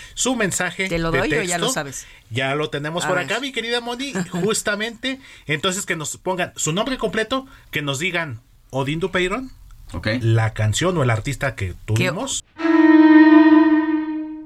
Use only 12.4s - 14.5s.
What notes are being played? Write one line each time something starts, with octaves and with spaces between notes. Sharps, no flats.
D#4 E4